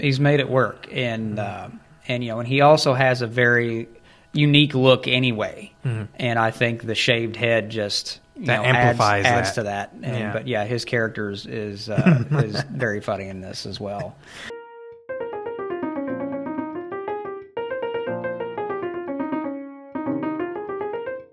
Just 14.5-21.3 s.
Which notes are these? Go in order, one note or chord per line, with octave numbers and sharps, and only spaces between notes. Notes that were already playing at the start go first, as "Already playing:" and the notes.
Already playing: A#4
C5
A#4
G#4
A#4
G4
F4
D#4
C#4
A#2 F3 C4
C#4
C#4
D#4
D#4
F4
G4
G#4
G4
A#4
C5
A#4
A#4
A#2 F3 C5
C5
A#4
G#4
G4
F4
F4
C#4
D#4
D#4
C#4
D#4
C3 D#3 C#4
D#4
F4
G#4
G4
G#4
A#4
C5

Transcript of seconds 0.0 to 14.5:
He's made it work, and um, and you know, and he also has a very unique look anyway. And I think the shaved head just Mm-hmm. That know, amplifies adds, that. to that. And, Yeah. But yeah, his character is is, uh, is very funny in this as well.